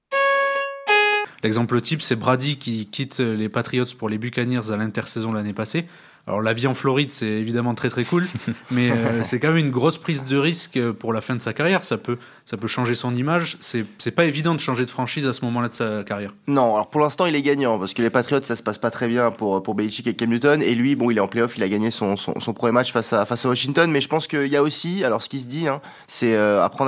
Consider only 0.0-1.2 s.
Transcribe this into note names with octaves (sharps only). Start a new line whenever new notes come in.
C#5
G#4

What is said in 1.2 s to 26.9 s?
L'exemple type, c'est Brady qui quitte les Patriots pour les Buccaneers à l'intersaison l'année passée. Alors la vie en Floride, c'est évidemment très très cool, mais euh, c'est quand même une grosse prise de risque pour la fin de sa carrière. Ça peut, ça peut changer son image. C'est c'est pas évident de changer de franchise à ce moment-là de sa carrière. Non, alors pour l'instant il est gagnant parce que les Patriots ça se passe pas très bien pour pour Belichick et Cam Newton et lui bon il est en playoff, il a gagné son, son, son premier match face à face à Washington mais je pense qu'il y a aussi alors ce qui se dit hein, c'est euh, à prendre